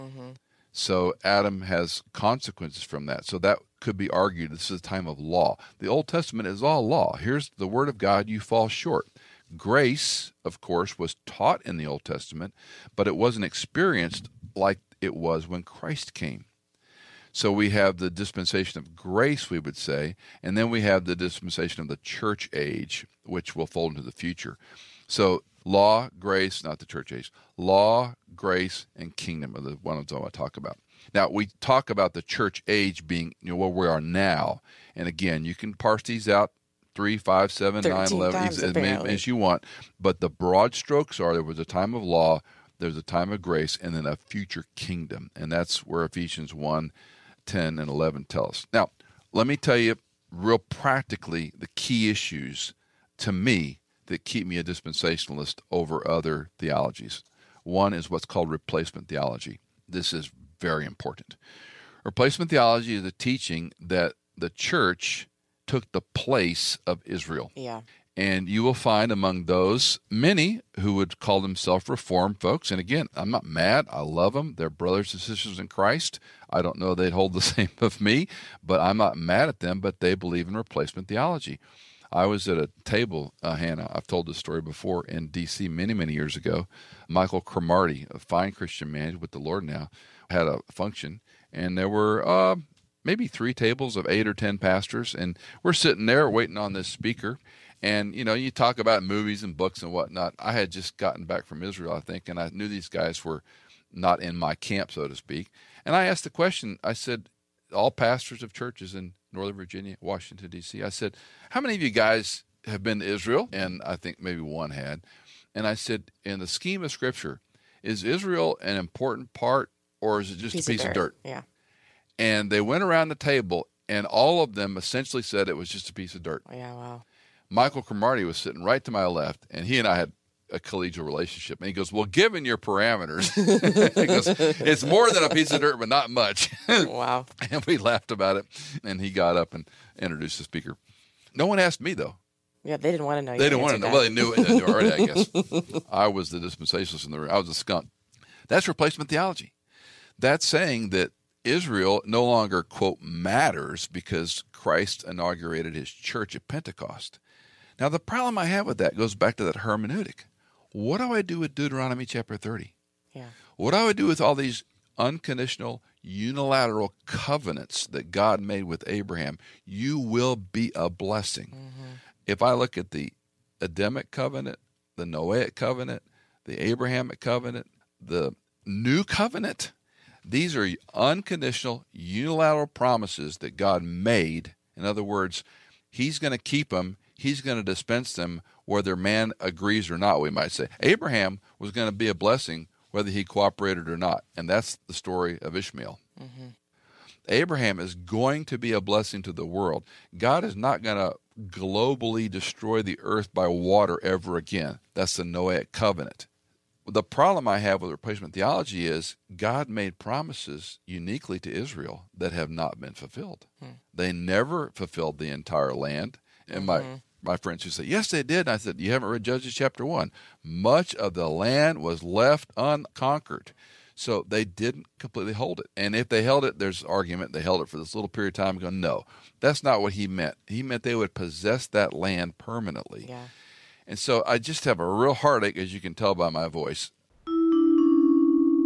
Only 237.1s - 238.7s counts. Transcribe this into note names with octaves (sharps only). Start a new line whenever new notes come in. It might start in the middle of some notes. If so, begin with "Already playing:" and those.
E4
D4
C#4